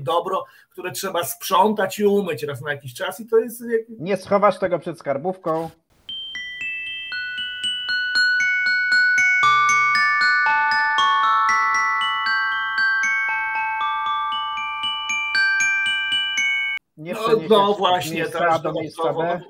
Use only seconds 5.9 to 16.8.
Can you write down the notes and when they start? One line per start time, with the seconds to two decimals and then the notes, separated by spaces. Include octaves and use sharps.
6.09 G7
6.35 B6
6.61 E7
6.87 G7
7.12 F#6
7.38 F#7
7.64 F#7
7.89 F#6
8.15 F#6
8.40 C#7
8.66 F#6
8.92 F#6
9.18 C#7
9.43 D6
9.69 C#7
9.95 A6
10.21 F#6
10.46 A5
10.71 A6
10.98 C#6
11.23 E6
11.49 B6
11.75 B6
12.01 F#7
12.26 G6
12.52 G7
12.78 G6
13.03 C#7
13.29 A5
13.55 A5
13.81 D6
14.06 D6
14.32 F#7
14.57 D7
14.83 F#7
15.09 D7
15.35 G6
15.60 D7
15.86 F#7
16.12 F#7
16.38 C#7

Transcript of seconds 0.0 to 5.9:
dobro, które trzeba sprzątać i umyć raz na jakiś czas i to jest... Nie schowasz tego przed skarbówką.